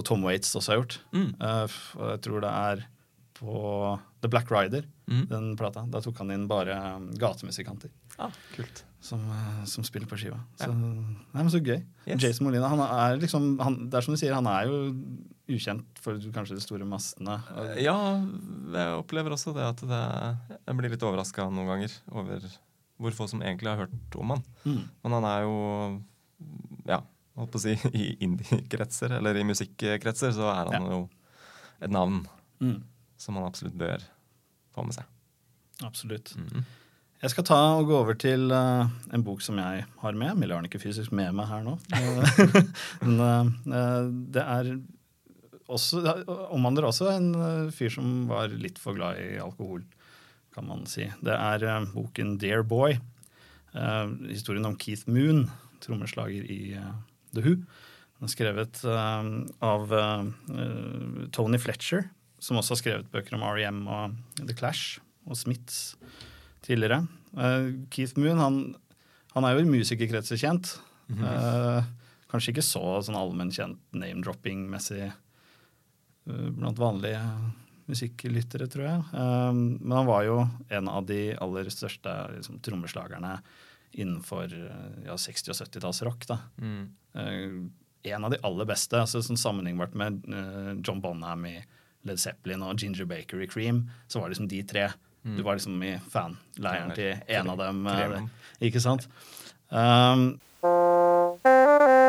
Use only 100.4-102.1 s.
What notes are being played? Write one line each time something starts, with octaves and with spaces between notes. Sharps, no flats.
F3
C4
D4
D4
C4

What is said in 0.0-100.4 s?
Tom Waits også har gjort. Mm. Uh, jeg tror det er på The Black Rider, Mm. den plata. Da tok han inn bare eh, gatemusikanter Ah, kult. som, eh, som spiller på skiva. Ja. Så, nei, men så gøy. Yes. Jason Molina han er liksom, han, det er som du sier, han er jo ukjent for kanskje de store massene. Eh, Ja, jeg opplever også det at det, jeg blir litt overraska noen ganger over hvor få som egentlig har hørt om han. Mm. Men han er jo Ja, holdt på å si i indie-kretser, eller i musikkretser, så er han Ja. jo et navn Mm. Som man absolutt bør få med seg. Absolutt. Mhm. Jeg skal ta og gå over til uh, en bok som jeg har med. Mille har den ikke fysisk med meg her nå. Eh, Men uh, det er også, det omhandler også en eh, fyr som var litt for glad i alkohol, kan man si. Det er eh, boken Dear Boy. eh, historien om Keith Moon, trommeslager i eh, The Who. Den er skrevet eh, av eh, Tony Fletcher, som også har skrevet bøker om R.E.M. og The Clash og Smiths tidligere. Eh, Keith Moon han, han er jo i musikerkretser kjent. Eh, kanskje ikke så sånn allmennkjent name-dropping-messig eh, blant vanlige musikklyttere, tror jeg. Men han var jo en av de aller største liksom, trommeslagerne innenfor ja, 60- og 70-tallsrock. da. Mm. En av de aller beste, altså sånn sammenlignbart med John Bonham i Led Zeppelin og Ginger Bakery Cream, så var det liksom de tre. Du var liksom i fanleiren til en av dem. eh, ikke sant? Um,